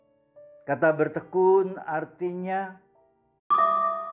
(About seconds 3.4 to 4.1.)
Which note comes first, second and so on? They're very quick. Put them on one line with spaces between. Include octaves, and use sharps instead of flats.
D6 D#6 E5